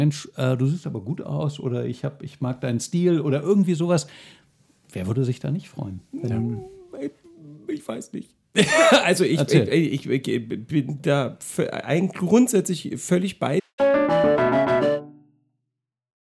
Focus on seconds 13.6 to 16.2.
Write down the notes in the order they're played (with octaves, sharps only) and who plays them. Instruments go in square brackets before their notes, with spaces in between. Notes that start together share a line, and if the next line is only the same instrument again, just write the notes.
[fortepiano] C#4 [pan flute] C#5
[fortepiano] D4
[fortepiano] E3 [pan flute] D5
[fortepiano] D3
[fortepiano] B2 [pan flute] E5
[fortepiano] C#3 [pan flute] E5
[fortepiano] B2 [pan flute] E5
[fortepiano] D3 [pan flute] D5